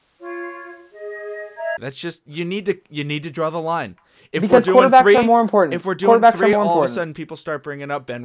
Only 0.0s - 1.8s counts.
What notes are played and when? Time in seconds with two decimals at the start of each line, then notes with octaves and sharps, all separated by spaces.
0.19 F4 C#5
0.92 G#4 D#5
1.56 D#5 E5 A#5 G#6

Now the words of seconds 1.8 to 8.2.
That's just you need to you need to draw the line. If because we're doing quarterbacks three, are more important. if we're doing three, are more all of a sudden people start bringing up Ben